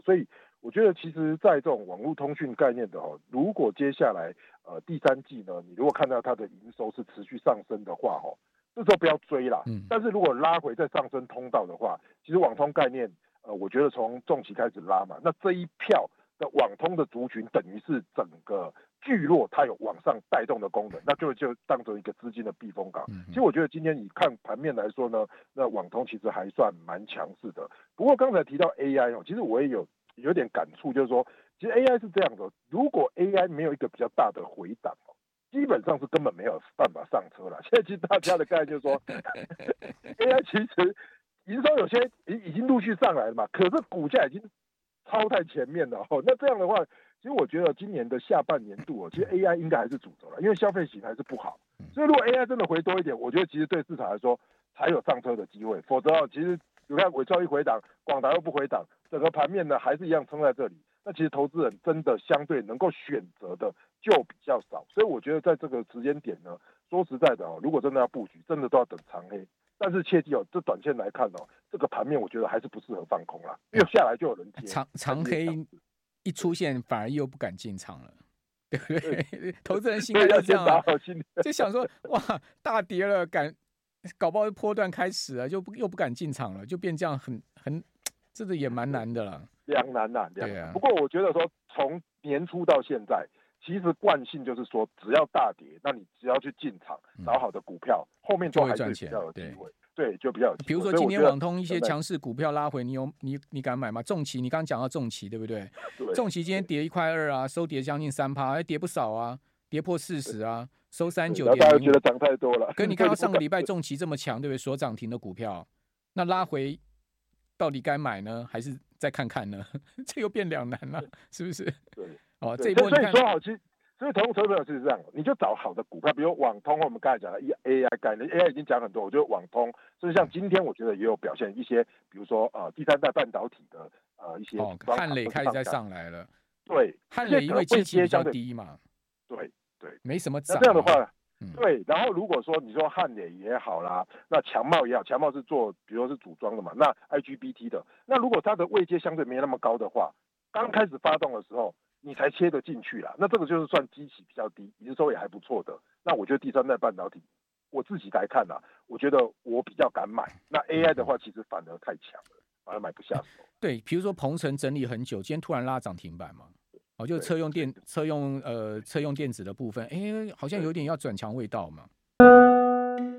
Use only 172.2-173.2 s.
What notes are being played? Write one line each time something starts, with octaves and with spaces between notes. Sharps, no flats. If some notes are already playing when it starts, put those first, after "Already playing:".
Already playing: B3